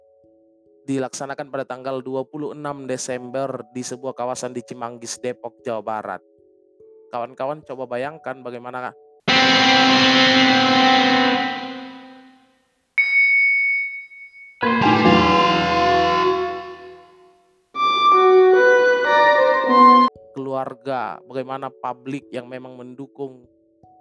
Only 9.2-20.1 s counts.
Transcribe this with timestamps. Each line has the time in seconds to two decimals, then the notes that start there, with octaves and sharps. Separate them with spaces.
9.29 B3 C4
12.98 C#7
14.63 A#3 B4 B5 C6 G#6
14.82 A2 G3 G#5 A5
15.05 E2 F#3 F#4 F5
17.77 D6
18.15 F#4
18.54 B4 F#6
19.07 D5 A#5
19.38 C5
19.67 B3 C6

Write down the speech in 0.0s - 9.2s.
dilaksanakan pada tanggal 26 Desember di sebuah kawasan di Cimanggis, Depok, Jawa Barat. Kawan-kawan coba bayangkan bagaimana